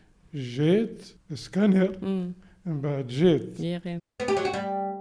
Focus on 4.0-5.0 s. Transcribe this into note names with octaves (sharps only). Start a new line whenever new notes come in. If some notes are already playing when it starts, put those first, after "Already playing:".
B3
G4
F#3
F#4
G3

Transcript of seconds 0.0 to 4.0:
جات سكانر مم. من بعد جات يا غير.